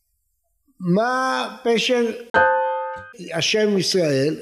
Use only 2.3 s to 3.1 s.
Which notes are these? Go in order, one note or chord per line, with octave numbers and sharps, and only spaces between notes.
C5 A5 D#6 F#6 G6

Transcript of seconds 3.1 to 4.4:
השם ישראל?